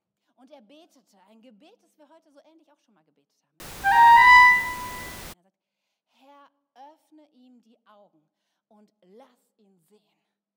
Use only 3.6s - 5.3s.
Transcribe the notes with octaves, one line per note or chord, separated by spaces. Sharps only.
G5
A#5
B5